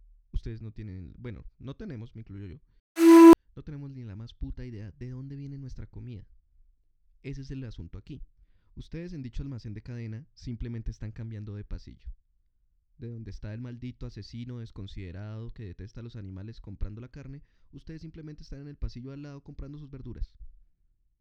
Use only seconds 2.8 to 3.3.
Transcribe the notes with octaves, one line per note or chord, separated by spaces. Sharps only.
E4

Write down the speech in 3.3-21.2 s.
no tenemos ni la más puta idea de dónde viene nuestra comida. Ese es el asunto aquí. Ustedes en dicho almacén de cadena simplemente están cambiando de pasillo. De donde está el maldito asesino desconsiderado que detesta a los animales comprando la carne, ustedes simplemente están en el pasillo al lado comprando sus verduras.